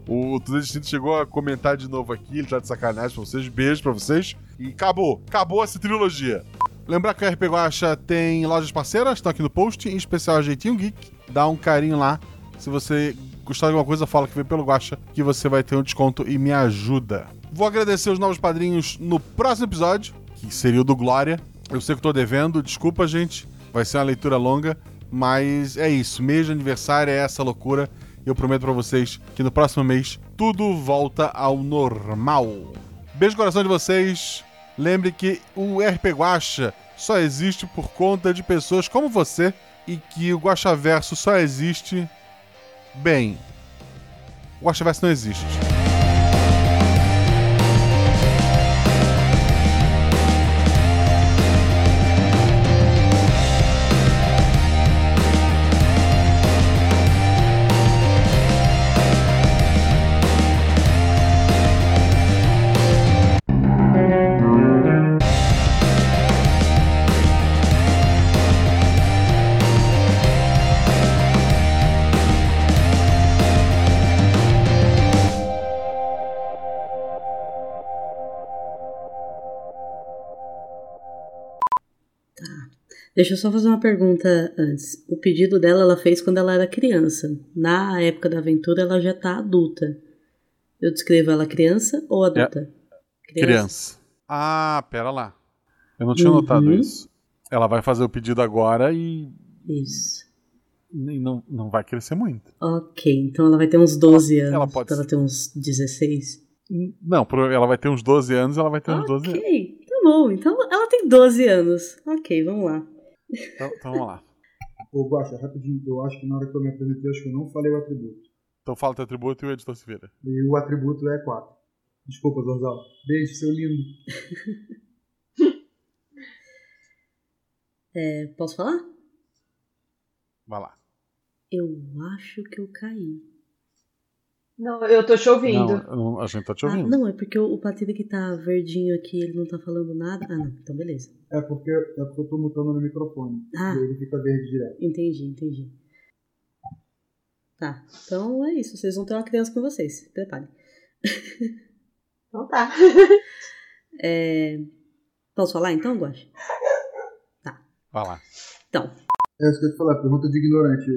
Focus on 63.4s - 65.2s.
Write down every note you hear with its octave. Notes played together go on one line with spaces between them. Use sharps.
C2
C2
C2
F#3
F#3
C2
A#2
C3
F#3
D#3